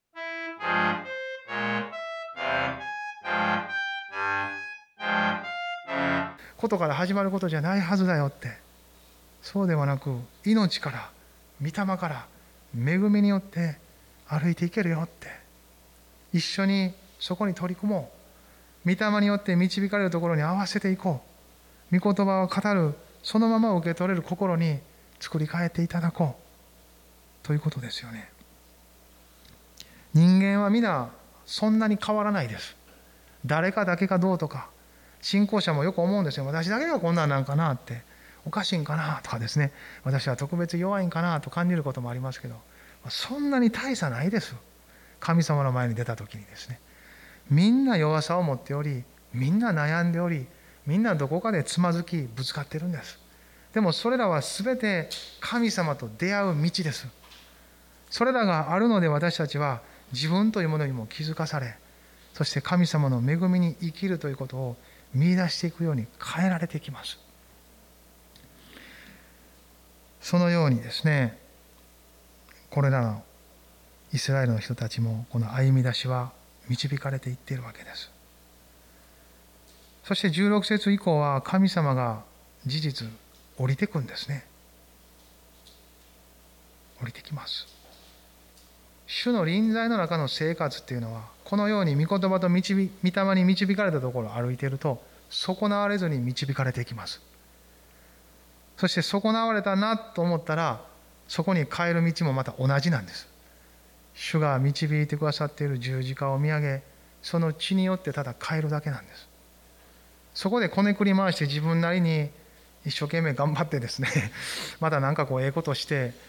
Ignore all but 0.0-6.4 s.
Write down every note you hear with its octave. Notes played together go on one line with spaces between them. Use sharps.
E4
G2 F3 G#3 G#4
C5
A#2 G#3 C#5
E5
E2 C3 G3 F5
G#5
G2 F3 G#3 G5
G5
G2 G3 G#5
G2 F3 G#3 G5
F5
F2 C#3 F3 E5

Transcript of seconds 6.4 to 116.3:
ことから始まることじゃないはずだよって。そうではなく命から御霊から恵みによって歩いていけるよって。一緒にそこに取り組もう。御霊によって導かれるところに合わせていこう。御言葉を語るそのまま受け取れる心に作り変えていただこうということですよね。人間は皆そんなに変わらないです。誰かだけがどうとか信仰者もよく思うんですよ。私だけがこんなんなんかなっておかしいんかなとかですね。私は特別弱いんかなと感じることもありますけどそんなに大差ないです。神様の前に出た時にですね。みんな弱さを持っておりみんな悩んでおりみんなどこかでつまずきぶつかってるんです。でもそれらは全て神様と出会う道です。それらがあるので私たちは自分というものにも気づかされそして神様の恵みに生きるということを見出していくように変えられていきます。そのようにですねこれらのイスラエルの人たちもこの歩み出しは導かれていっているわけです。そして16節以降は神様が 事実降りてくんですね。降りてきます。主の臨在の中の生活っていうのはこのように御言葉と導御霊に導かれたところを歩いていると損なわれずに導かれていきます。そして損なわれたなと思ったらそこに帰る道もまた同じなんです。主が導いてくださっている十字架を見上げその血によってただ帰るだけなんです。そこでこねくり回して自分なりに一生懸命頑張ってですねまた何かこうええことして